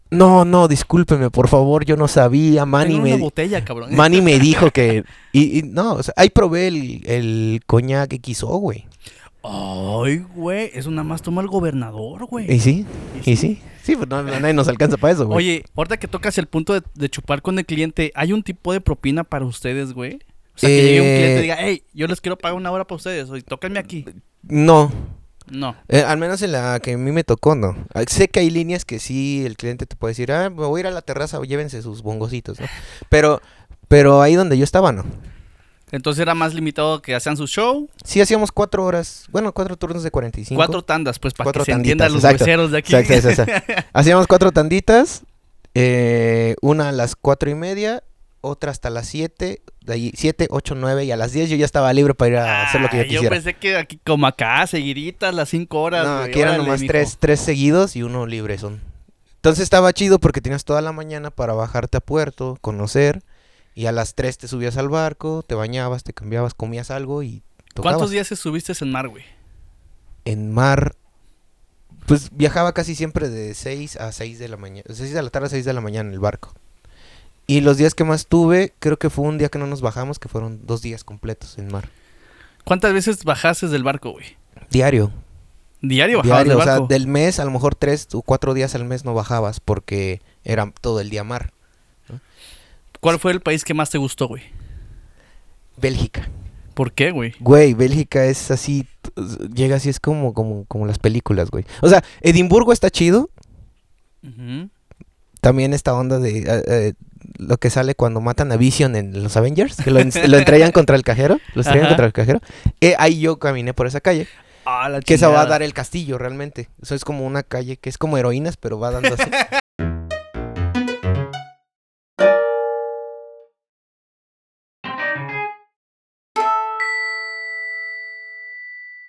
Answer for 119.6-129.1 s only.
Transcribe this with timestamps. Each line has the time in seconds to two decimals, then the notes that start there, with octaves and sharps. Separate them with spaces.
119.79 E2
120.11 D#5
120.34 A#1
120.56 F2
120.75 B3
120.88 B4
121.03 F#2
121.15 C#3
121.33 F#5
122.19 A#4 D5 G#5
124.85 C4
124.98 D#4 D5
125.15 C#3
125.29 G#4
126.36 A4 E5
126.80 B6